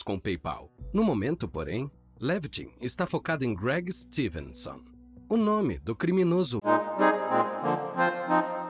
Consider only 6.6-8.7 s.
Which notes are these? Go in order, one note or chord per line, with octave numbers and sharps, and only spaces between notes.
A#2 G#3 D#4
G3 C4 D#4 G#4
A#2 G#3 C4
D3 F3 A#3
F3 C4 F4 C5
F3 C4 D#4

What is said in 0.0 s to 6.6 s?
com o PayPal. No momento, porém, Levitin está focado em Greg Stevenson, o nome do criminoso